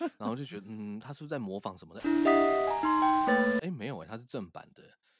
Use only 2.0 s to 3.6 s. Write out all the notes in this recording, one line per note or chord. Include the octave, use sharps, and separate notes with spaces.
D4 E4
G4 D#5 E5 F#5 D#6 B6
G#5 A#5
D#4 C6
G5
A3 A#3 B4 C#5 A6